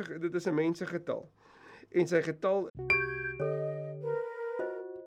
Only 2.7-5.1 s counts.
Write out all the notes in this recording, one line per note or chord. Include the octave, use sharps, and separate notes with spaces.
C2 C3 F#4
G4 G6 G#6 D7
D3 G4 A4 C#5 D#5
A#4 B4
F4 F#4 C5 D#5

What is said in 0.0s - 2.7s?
dit is 'n mensegetal. En sy getal